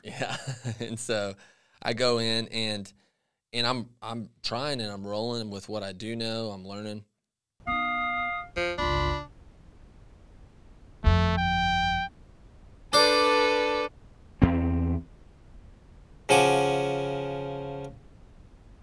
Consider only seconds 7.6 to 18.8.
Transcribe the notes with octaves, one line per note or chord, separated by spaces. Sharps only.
B3 D#4 F5 D#6
F2 F3
G1 C#2 D4 F4 B5
G1 F2 A3
G5
D4 A4 B4 C5
E2 C4
C#3 F3 F#4 G#5 D6